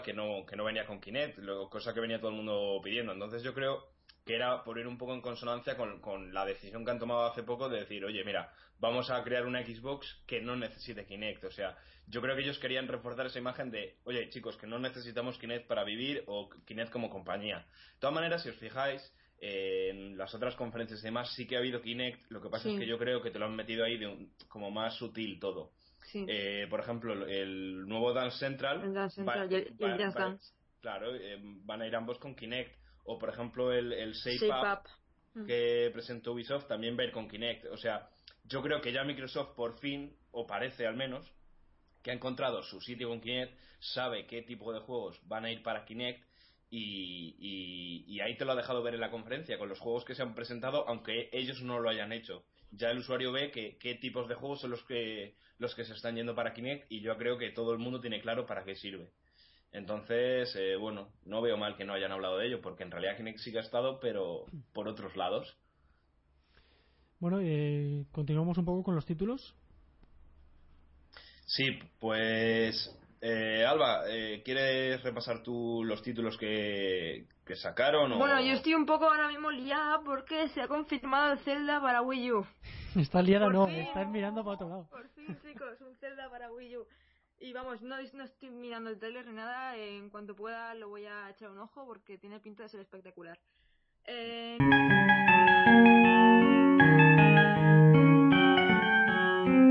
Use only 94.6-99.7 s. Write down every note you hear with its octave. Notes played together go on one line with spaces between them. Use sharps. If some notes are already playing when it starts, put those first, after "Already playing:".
Already playing: C#3
G#5
G3 G#5
G#5
F#3 A5
G#5
A#3 G#5
G#5
F#3 A5
C#4
D#3 G#5
A5
G#3 G#5
G#5
D#3
C#4
F#3 G5
F#5
A3
G5
F#3 G#5
C4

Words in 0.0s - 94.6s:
que no, que no venía con Kinect, cosa que venía todo el mundo pidiendo. Entonces yo creo que era por ir un poco en consonancia con, con, la decisión que han tomado hace poco de decir, oye, mira, vamos a crear una Xbox que no necesite Kinect. O sea, yo creo que ellos querían reforzar esa imagen de, oye, chicos, que no necesitamos Kinect para vivir o Kinect como compañía. De todas maneras, si os fijáis, en las otras conferencias y demás sí que ha habido Kinect, lo que pasa es que yo creo que te lo han metido ahí de un, como más sutil todo. Eh, por ejemplo, el nuevo Dance Central. El Dance Central y el, Dance. Claro, eh, van a ir ambos con Kinect. O, por ejemplo, el, el Shape, Up, que presentó Ubisoft también va a ir con Kinect. O sea, yo creo que ya Microsoft por fin, o parece al menos, que ha encontrado su sitio con Kinect, sabe qué tipo de juegos van a ir para Kinect y, y, y, ahí te lo ha dejado ver en la conferencia con los juegos que se han presentado, aunque ellos no lo hayan hecho ya el usuario ve que, qué tipos de juegos son los que, los que se están yendo para Kinect y yo creo que todo el mundo tiene claro para qué sirve. Entonces, eh, bueno, no veo mal que no hayan hablado de ello, porque en realidad Kinect sí que ha estado, pero por otros lados. Bueno, eh, continuamos un poco con los títulos. Sí, pues eh, Alba, eh, ¿quieres repasar tú los títulos que, sacaron? O... Bueno, yo estoy un poco ahora mismo liada porque se ha confirmado el Zelda para Wii U. Está liada, no, estás mirando para otro lado. Por fin, chicos, un Zelda para Wii U. Y vamos, no, no estoy mirando el trailer ni nada. En cuanto pueda lo voy a echar un ojo porque tiene pinta de ser espectacular. Eh,